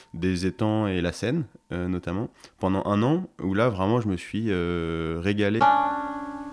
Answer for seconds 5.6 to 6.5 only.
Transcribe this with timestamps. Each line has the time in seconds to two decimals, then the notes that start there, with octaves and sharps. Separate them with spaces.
5.61 C#4 D4